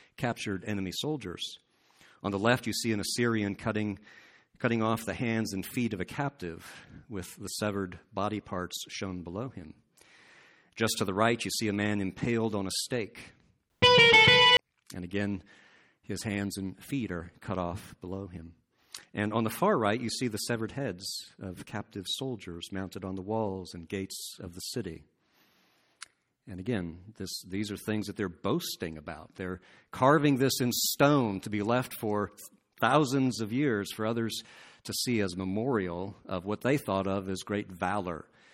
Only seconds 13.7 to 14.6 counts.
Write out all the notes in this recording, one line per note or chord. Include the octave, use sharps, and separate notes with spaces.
B4
A#4
A4
B4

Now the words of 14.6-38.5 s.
And again, his hands and feet are cut off below him. And on the far right, you see the severed heads of captive soldiers mounted on the walls and gates of the city. And again, this, these are things that they're boasting about. They're carving this in stone to be left for thousands of years for others to see as memorial of what they thought of as great valor,